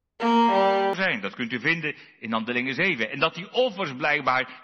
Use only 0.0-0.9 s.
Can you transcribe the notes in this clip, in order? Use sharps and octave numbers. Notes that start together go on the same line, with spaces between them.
A#3
G3